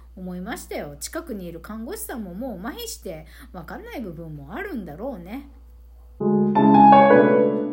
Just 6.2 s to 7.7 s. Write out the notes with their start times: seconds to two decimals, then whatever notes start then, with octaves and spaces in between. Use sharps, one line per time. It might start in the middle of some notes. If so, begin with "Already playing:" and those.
Already playing: D2 G#3
6.55 C#3 G#3 C#4 E4 A5
6.74 G#5
6.92 C#5
7.10 C#2 B2 A3 D4 B4